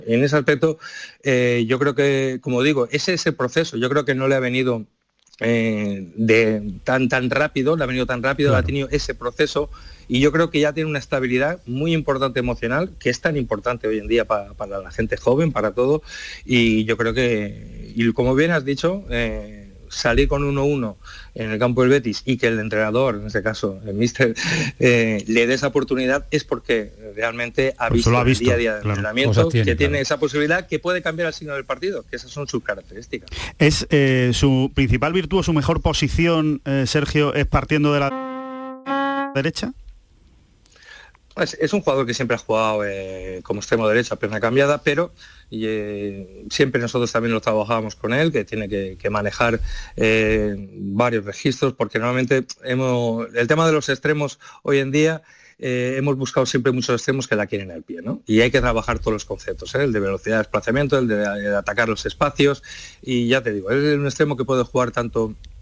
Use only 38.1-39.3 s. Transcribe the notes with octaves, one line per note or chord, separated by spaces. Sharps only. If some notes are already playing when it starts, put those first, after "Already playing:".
Already playing: C4
C#4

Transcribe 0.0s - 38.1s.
Y en ese aspecto eh, yo creo que, como digo, ese es el proceso. Yo creo que no le ha venido eh, de tan tan rápido, le ha venido tan rápido, ha tenido ese proceso y yo creo que ya tiene una estabilidad muy importante emocional, que es tan importante hoy en día pa- para la gente joven, para todo, y yo creo que, y como bien has dicho, eh, salir con 1-1 en el campo del Betis y que el entrenador, en este caso el míster, eh, le dé esa oportunidad es porque realmente ha visto, lo ha el día a día claro. entrenamiento tiene, que tiene claro. esa posibilidad que puede cambiar el signo del partido, que esas son sus características. ¿Es eh, su principal virtud o su mejor posición, eh, Sergio, es partiendo de la